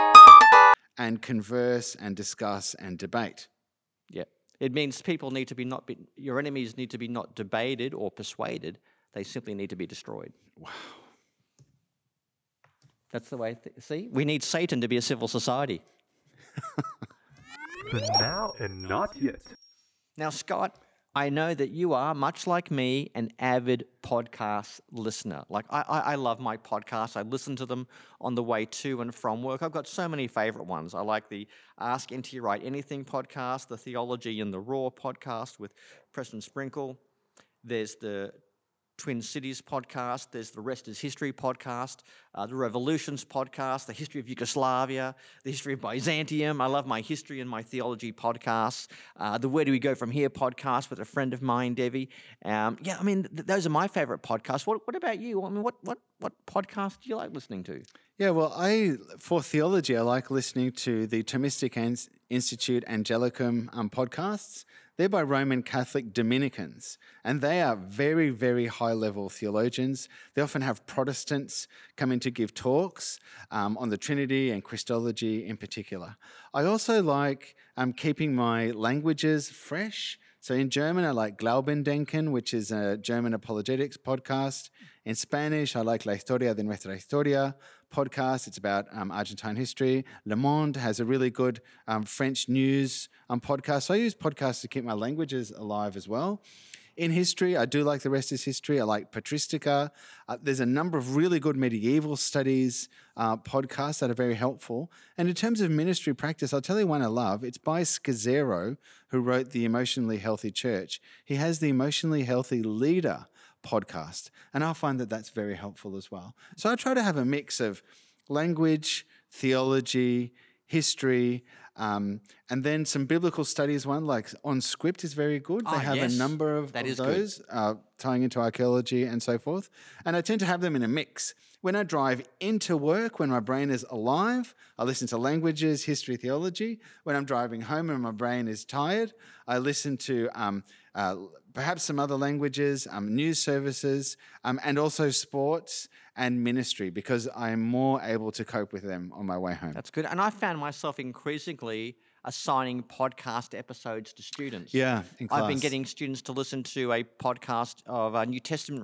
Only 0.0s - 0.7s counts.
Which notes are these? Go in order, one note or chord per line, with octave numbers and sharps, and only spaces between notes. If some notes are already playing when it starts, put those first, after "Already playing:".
Already playing: D#4 G#4 C#5
D#6
D6
A5
G#4 B4 D5